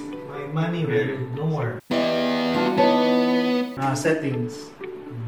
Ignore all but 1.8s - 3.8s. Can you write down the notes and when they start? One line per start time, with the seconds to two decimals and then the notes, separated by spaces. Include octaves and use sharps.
1.91 B3 E4 G4 D5 D#5
2.54 G3 D4 F4 F#4
2.77 E3 B3 D#4 C#5 A5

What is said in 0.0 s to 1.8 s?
My money will no more.